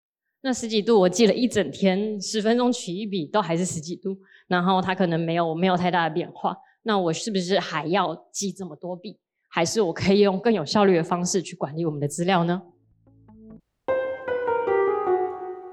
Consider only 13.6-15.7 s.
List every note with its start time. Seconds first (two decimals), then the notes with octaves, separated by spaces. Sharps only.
13.88 C5
14.28 B4
14.47 A#4
14.67 G4
14.87 G#4
15.07 F#4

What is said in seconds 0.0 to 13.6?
那十几度我记了一整天，十分钟取一笔都还是十几度，然后它可能没有没有太大的变化。那我是不是还要记这么多笔？还是我可以用更有效率的方式去管理我们的资料呢？